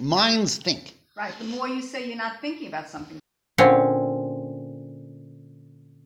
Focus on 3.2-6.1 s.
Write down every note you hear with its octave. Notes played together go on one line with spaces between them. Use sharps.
A#2 D3 C4 C#4 C#5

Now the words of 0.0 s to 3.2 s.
Minds think. right, the more you say you're not thinking about something.